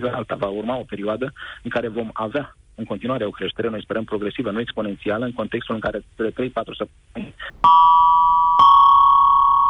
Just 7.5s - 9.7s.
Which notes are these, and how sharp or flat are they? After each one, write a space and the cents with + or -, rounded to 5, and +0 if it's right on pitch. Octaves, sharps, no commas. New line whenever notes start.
B5 -25 D6 -45
A#5 +0 C#6 +0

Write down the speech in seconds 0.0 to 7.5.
la alta. Va urma o perioadă în care vom avea în continuare o creștere, noi sperăm progresivă, nu exponențială, în contextul în care de 3-4 săptămâni